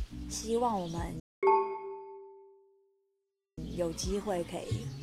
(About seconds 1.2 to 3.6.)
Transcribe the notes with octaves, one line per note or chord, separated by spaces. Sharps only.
G4 A5